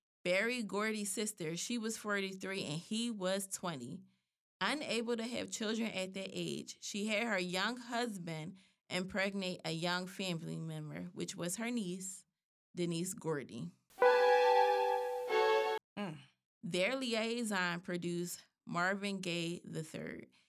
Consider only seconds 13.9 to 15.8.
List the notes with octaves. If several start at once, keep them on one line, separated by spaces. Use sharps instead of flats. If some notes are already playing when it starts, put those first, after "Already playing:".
G4 B4 G#5 A5
F#4 A4 C#5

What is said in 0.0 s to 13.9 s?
Berry Gordy's sister, she was 43 and he was 20. Unable to have children at that age, she had her young husband impregnate a young family member, which was her niece, Denise Gordy.